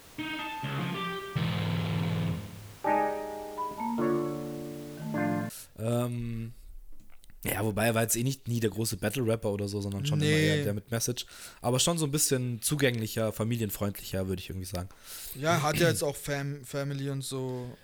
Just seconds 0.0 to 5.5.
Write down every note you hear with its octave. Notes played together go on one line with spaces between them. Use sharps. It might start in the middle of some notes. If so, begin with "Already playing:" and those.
D#4
A5
C#2
F3
G4
E2 G#2
G#3 D#4 G4 D5 G#5 A5
B5
A#3 A5
D3 F4 C#5
D#3 A3
A2 F3 D4 F4 G6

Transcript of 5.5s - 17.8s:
Ähm, ja, wobei er war jetzt eh nicht nie der große Battle-Rapper oder so, sondern schon immer Nee. eher der mit Message. Aber schon so ein bisschen zugänglicher, familienfreundlicher, würde ich irgendwie sagen. Ja, hat ja jetzt auch Fam Family und so.